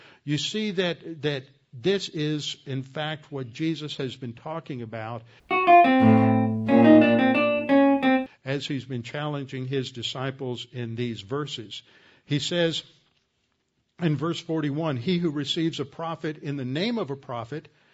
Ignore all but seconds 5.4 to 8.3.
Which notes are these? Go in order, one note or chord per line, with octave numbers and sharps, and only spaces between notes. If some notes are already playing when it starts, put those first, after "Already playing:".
F#4
F4
C4
A2
A#2 C#4
D#4
D4
C4
D4
C#4
C4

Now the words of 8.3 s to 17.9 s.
as he's been challenging his disciples in these verses. He says in verse 41, he who receives a prophet in the name of a prophet